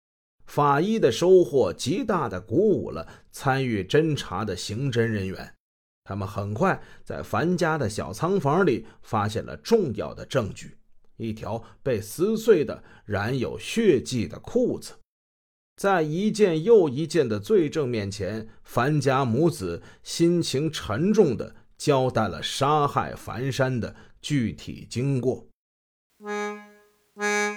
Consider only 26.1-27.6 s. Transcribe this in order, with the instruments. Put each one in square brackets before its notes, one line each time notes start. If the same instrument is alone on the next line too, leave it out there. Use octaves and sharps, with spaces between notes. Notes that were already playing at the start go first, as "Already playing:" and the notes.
[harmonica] G#3
G#3